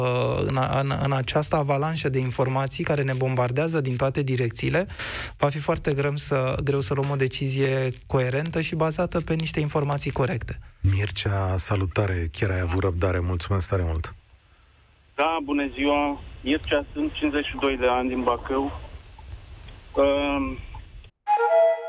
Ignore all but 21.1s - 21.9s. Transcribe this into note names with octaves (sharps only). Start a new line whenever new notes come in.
G#5
A#4
E5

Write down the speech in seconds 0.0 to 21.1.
în, în, în această avalanșă de informații care ne bombardează din toate direcțiile, va fi foarte greu să, greu să luăm o decizie coerentă și bazată pe niște informații corecte. Mircea, salutare! Chiar ai avut răbdare. Mulțumesc tare mult! Da, bună ziua! Mircea, sunt 52 de ani din Bacău. Uh,